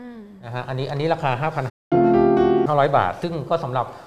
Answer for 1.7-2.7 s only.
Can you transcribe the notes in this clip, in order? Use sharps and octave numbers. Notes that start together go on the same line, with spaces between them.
C#3 F3 A3 C4 F4
G4
F#4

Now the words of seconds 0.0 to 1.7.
นะฮะอันนี้อันนี้ราคา